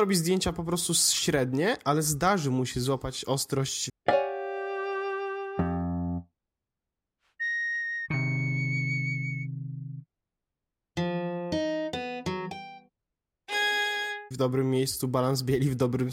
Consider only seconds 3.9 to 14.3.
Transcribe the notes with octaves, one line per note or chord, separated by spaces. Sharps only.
G4 C#5 D5 F5 F#5 G#5
F2
A#6
C3 D#3 C#7
F3
D#4
B3
F#3
G5
G#4 G#6